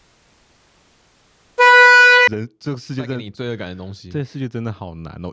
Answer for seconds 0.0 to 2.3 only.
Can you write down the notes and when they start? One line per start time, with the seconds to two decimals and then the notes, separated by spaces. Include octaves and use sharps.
1.59 B4